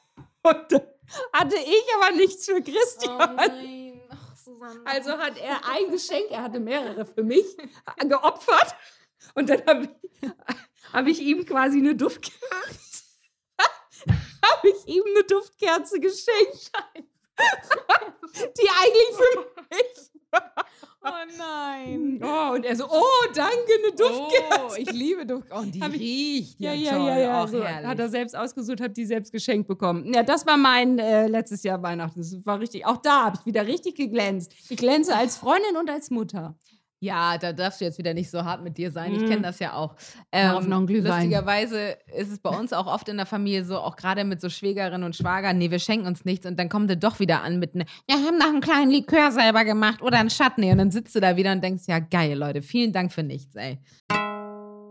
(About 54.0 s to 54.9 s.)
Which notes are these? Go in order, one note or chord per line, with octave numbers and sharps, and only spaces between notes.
G#3 E5